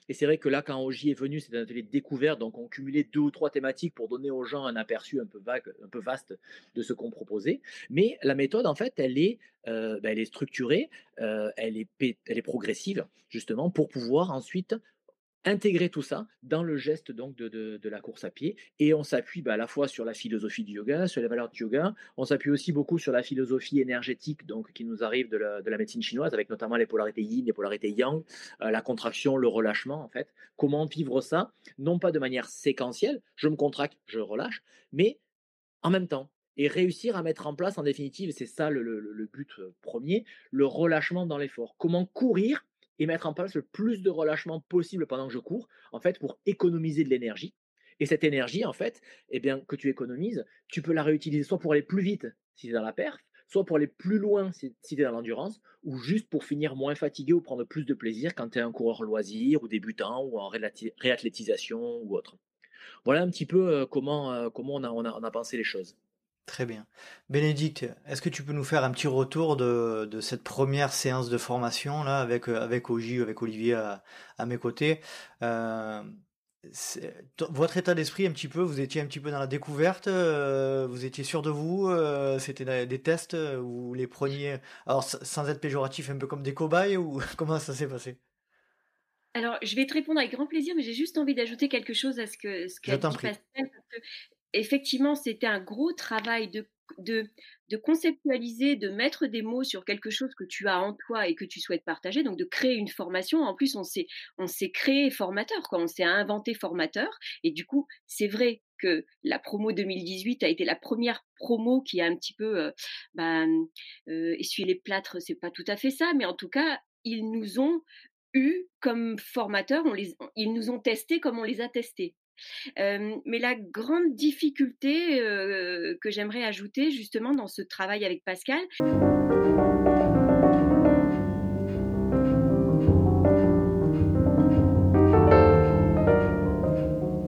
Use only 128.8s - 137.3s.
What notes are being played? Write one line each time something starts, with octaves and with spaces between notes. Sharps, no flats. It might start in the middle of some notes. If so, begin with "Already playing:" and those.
Already playing: D3 C4 D#4
G1
D4 F#4
G1
F#3 G4 A#4
C2 D#4 G4
D4 F#4
C2
F#3 D4 F#4
A1 D4
C4
A1 D4
F#3 D4 F#4
D2
C4 D#4
D2 D4
F#3
G1
G1
G3
C2
C2
D3 C4
A1
G3
D#3
F#1
F#3
G3 D4
A#1
A#1
D#3
F#1
F#1 C4
D4
D3 C4 D#4
F#1
F#1
F#3 D#4 G4
D#2 F#4 A4
D5
D#2 A4 C5
D#3
G1
G1
D#5
F#3 A#4 D5
D2
D2
D#3 C5 D#5
D2
F#3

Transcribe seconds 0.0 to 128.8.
Et c'est vrai que là, quand OJ est venu, c'était un atelier de découverte, donc on cumulait deux ou trois thématiques pour donner aux gens un aperçu un peu vague, un peu vaste de ce qu'on proposait. Mais la méthode, en fait, elle est, euh, ben, elle est structurée, euh, elle est, elle est progressive, justement, pour pouvoir ensuite intégrer tout ça dans le geste donc de, de, la course à pied et on s'appuie bah, à la fois sur la philosophie du yoga, sur les valeurs du yoga, on s'appuie aussi beaucoup sur la philosophie énergétique donc qui nous arrive de la, de la médecine chinoise avec notamment les polarités yin, les polarités yang, euh, la contraction, le relâchement en fait. Comment vivre ça? Non pas de manière séquentielle, je me contracte, je relâche, mais en même temps et réussir à mettre en place en définitive, c'est ça le, le, le but euh, premier, le relâchement dans l'effort. Comment courir et mettre en place le plus de relâchement possible pendant que je cours, en fait, pour économiser de l'énergie. Et cette énergie, en fait, eh bien, que tu économises, tu peux la réutiliser soit pour aller plus vite si tu es dans la perf, soit pour aller plus loin si, tu es dans l'endurance, ou juste pour finir moins fatigué ou prendre plus de plaisir quand tu es un coureur loisir ou débutant ou en réathlétisation ou autre. Voilà un petit peu euh, comment, euh, on a pensé les choses. Très bien. Bénédicte, est-ce que tu peux nous faire un petit retour de, de cette première séance de formation là avec euh, avec Oji, avec Olivier à, à mes côtés? Euh, Votre état d'esprit un petit peu, vous étiez un petit peu dans la découverte, euh, vous étiez sûr de vous, euh, c'était des tests, vous les preniez, alors sans être péjoratif, un peu comme des cobayes ou comment ça s'est passé? Alors, je vais te répondre avec grand plaisir, mais j'ai juste envie d'ajouter quelque chose à ce que ce qu'a dit Pascal, parce effectivement, c'était un gros travail de, de, de, conceptualiser, de mettre des mots sur quelque chose que tu as en toi et que tu souhaites partager, donc de créer une formation. En plus, on s'est, on s'est créé formateur, quoi. On s'est inventé formateur. Et du coup, c'est vrai que la promo 2018 a été la première promo qui a un petit peu euh, ben, euh, essuyé les plâtres. C'est pas tout à fait ça, mais en tout cas, ils nous ont eu comme formateurs, on les, ils nous ont testés comme on les a testés. Euh, mais la grande difficulté euh, que j'aimerais ajouter justement dans ce travail avec Pascal,